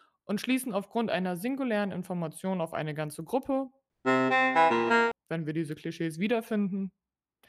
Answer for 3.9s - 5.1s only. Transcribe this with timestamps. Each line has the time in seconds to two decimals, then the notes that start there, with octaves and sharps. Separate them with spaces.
4.06 C3
4.30 C4
4.55 E3
4.70 A#2
4.90 A#3